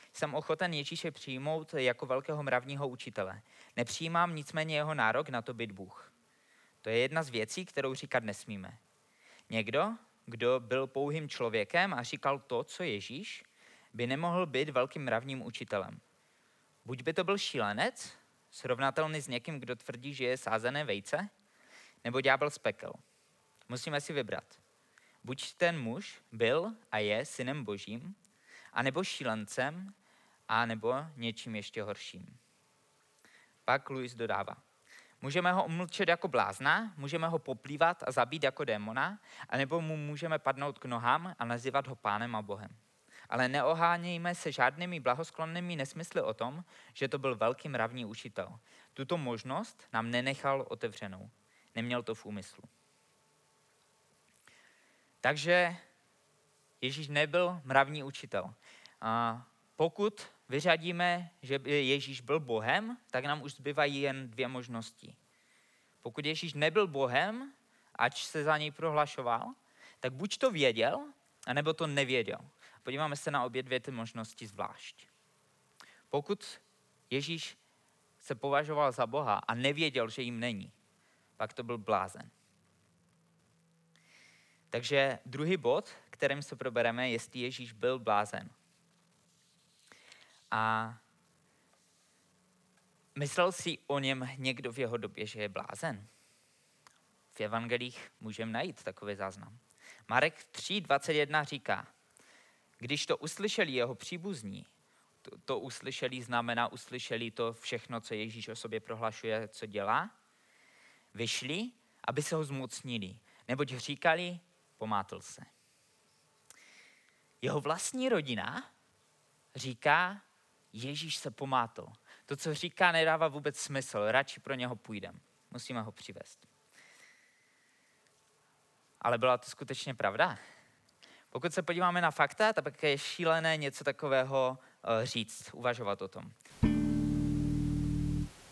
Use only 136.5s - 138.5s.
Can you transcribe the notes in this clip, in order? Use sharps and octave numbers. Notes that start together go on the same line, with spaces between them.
D#1 A3 D4